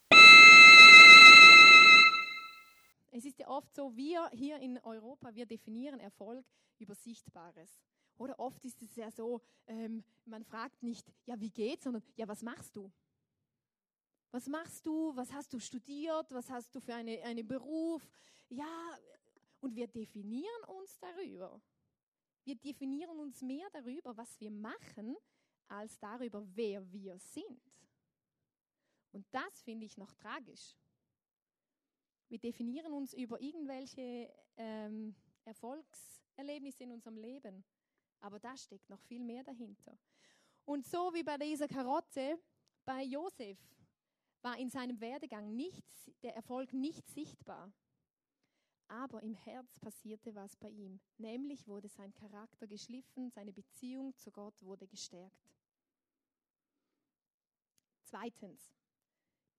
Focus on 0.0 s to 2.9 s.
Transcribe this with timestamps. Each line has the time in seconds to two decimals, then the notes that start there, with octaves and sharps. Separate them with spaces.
0.13 E6 C7